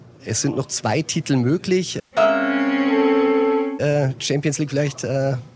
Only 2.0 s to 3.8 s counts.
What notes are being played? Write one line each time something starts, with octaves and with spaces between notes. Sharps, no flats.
G#3 A#3 C4 C#4 E5
A4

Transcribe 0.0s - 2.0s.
es sind noch zwei Titel möglich.